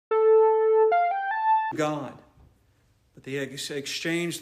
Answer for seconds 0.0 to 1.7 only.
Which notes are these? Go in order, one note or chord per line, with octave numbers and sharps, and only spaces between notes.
A4
F5
G5
A5